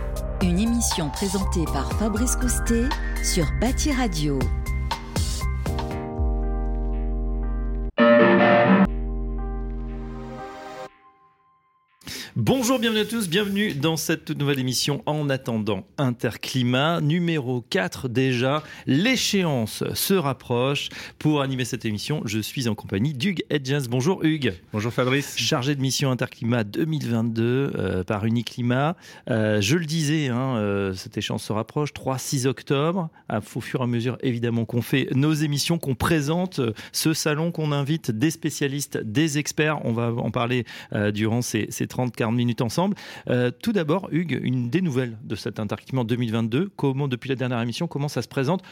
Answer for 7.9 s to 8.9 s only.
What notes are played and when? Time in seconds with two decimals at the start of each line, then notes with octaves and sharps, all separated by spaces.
7.98 A#3 D5
8.19 B2 G3 F4 A4
8.37 A#2 D5 F5 F#5
8.65 B2 F#3 G3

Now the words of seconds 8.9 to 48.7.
Bonjour, bienvenue à tous, bienvenue dans cette nouvelle émission En attendant Interclimat, numéro 4 déjà. L'échéance se rapproche. Pour animer cette émission, je suis en compagnie d'Hugues Edgens. Bonjour Hugues. Bonjour Fabrice. Chargé de mission Interclimat 2022 euh, par Uniclimat. Euh, je le disais, hein, euh, cette échéance se rapproche, 3-6 octobre. Au fur et à mesure, évidemment, qu'on fait nos émissions, qu'on présente ce salon, qu'on invite des spécialistes, des experts. On va en parler durant ces, ces 30 minutes ensemble. Euh, tout d'abord, Hugues, une des nouvelles de cet interquiment 2022. Comment, depuis la dernière émission, comment ça se présente?